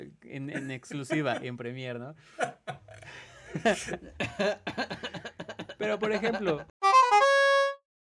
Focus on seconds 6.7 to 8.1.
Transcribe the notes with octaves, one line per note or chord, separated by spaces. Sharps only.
G4
C5
B4
G#4
C#5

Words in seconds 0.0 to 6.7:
en, en exclusiva, en Premiere, ¿no? Pero, por ejemplo,